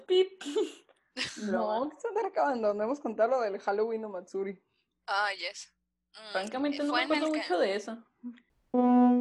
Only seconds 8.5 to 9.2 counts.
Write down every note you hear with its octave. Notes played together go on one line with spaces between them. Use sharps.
B3